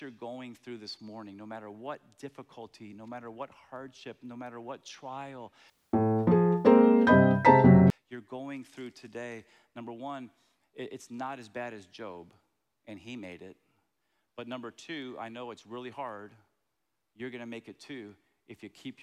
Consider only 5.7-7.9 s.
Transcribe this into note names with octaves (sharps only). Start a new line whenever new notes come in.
A2
F3 G#4
G#3 A#3 C4 A#4 C5
G2 C3 C4 D#5 B5 G6
C3 G#3 C5 A5 A#5 B6
F#1 C3 F#3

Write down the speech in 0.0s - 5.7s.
you're going through this morning, no matter what difficulty, no matter what hardship, no matter what trial